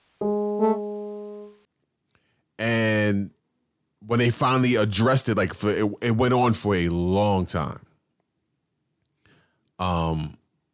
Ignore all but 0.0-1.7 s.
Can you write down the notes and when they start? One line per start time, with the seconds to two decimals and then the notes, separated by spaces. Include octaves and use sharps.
0.21 G#3
0.60 A3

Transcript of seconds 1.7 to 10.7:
and when they finally addressed it, like for it, it went on for a long time. Um,